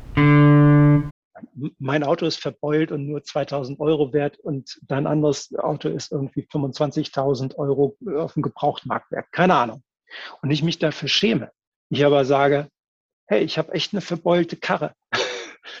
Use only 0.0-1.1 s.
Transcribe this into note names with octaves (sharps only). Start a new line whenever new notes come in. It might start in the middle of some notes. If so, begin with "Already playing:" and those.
D3